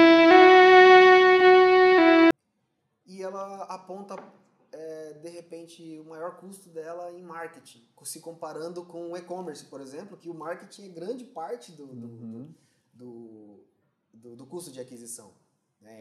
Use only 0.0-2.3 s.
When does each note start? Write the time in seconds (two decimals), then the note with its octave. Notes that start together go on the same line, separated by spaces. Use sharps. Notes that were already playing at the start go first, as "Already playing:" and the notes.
Already playing: E4
0.31 F#4
1.42 F#4
1.98 E4